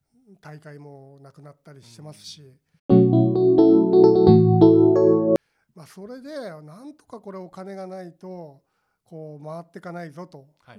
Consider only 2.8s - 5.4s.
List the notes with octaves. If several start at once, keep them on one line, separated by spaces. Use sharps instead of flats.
B2 F#3 A3 C#4 F#4
E4
F#4
E4 A4
F#4
A4
F#4
A2 E3 A3 F#4
E4 A4
A4 C#5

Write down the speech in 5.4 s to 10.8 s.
まあ、それでなんとかこれお金がないとこう回っていかないぞとはい。